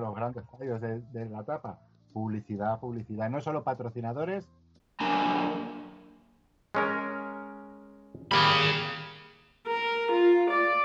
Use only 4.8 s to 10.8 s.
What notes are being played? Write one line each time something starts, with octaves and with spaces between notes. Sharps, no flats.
F#2 A#3 D4 G#5 A#5
G#3 C#4 A#4
G3 A#3 G#4 B5
A#4
F4
D5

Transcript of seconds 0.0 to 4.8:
los grandes fallos de, de la etapa. Publicidad, publicidad. No solo patrocinadores,